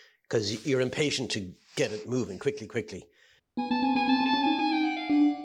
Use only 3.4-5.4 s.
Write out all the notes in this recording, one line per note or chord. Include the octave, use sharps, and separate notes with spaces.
B3 G#5
B3 A5
C4 G#5
B3 G#5
C4 A5
C4
A5
C#4
D#4 G#5
D#4 G#5
G5
F#5
F5
D4 F#5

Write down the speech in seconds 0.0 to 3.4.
because you're impatient to get it moving quickly, quickly.